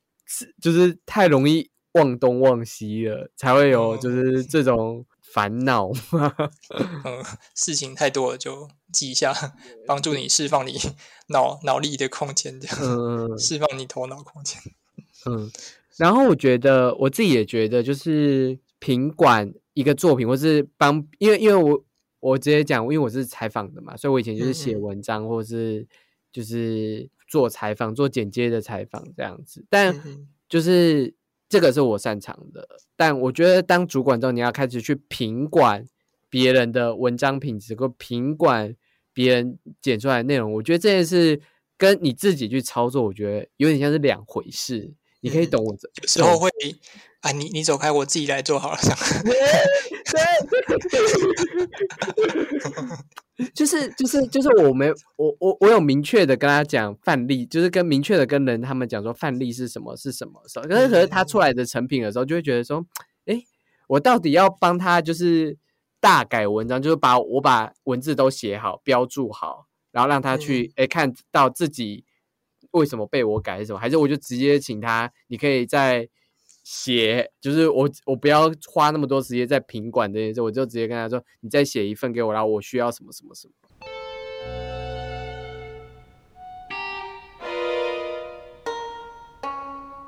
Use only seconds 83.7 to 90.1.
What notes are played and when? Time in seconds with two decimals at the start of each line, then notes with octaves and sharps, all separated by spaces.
83.82 A4 C5 A5
84.42 B1 F#5
86.36 F#5
86.71 G4 G#5 A#5
87.42 F4 A#4 B4 D5 D#5 F5
88.66 A#4
89.43 C#4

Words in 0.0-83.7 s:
是就是太容易忘东忘西了，才会有就是这种烦恼。嗯，事情太多了就记一下，帮助你释放你脑脑力的空间，这样释放你头脑空间。嗯，然后我觉得我自己也觉得，就是品管一个作品，或是帮，因为因为我我直接讲，因为我是采访的嘛，所以我以前就是写文章，或是就是做采访、做剪接的采访这样子。但就是这个是我擅长的，但我觉得当主管之后，你要开始去品管别人的文章品质，或品管别人剪出来的内容，我觉得这件事跟你自己去操作，我觉得有点像是两回事。你可以懂我，有时候会啊，你你走开，我自己来做好了。就是就是就是我没我我我有明确的跟他讲范例，就是跟明确的跟人他们讲说范例是什么是什么时候，可是可是他出来的成品的时候，就会觉得说，哎，我到底要帮他就是大改文章，就是把我把文字都写好标注好，然后让他去哎看到自己。为什么被我改？是什么？还是我就直接请他？你可以在写，就是我我不要花那么多时间在品管这件事，我就直接跟他说：“你再写一份给我，然后我需要什么什么什么。”